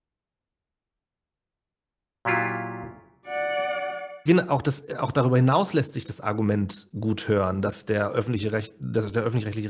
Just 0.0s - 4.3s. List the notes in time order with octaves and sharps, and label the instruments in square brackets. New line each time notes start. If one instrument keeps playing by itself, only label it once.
[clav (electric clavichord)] A#2 F#3 E4 F4 G4
[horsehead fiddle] D5 F#5